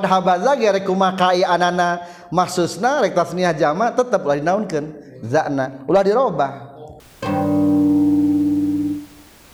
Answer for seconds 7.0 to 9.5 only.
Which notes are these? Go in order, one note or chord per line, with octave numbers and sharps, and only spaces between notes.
G2 D#3 C5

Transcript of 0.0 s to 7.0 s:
habaza ge rek kumaha anana. Maksusna rek tasniah jama tetep ulah dinaunkeun zakna ulah dirubah.